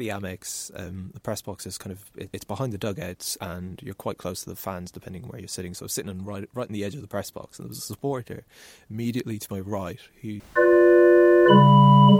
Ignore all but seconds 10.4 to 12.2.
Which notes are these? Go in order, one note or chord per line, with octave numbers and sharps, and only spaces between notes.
F4 B4 D5
C#3 G3 B5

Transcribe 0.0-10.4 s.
the Amex, um, the press box is kind of it- it's behind the dugouts, and you're quite close to the fans depending on where you're sitting. So I was sitting on right right on the edge of the press box, and there was a supporter immediately to my right who